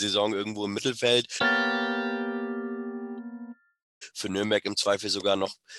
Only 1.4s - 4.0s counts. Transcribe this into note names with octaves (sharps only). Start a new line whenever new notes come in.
A#3 B3 G4 C#5 F6 A6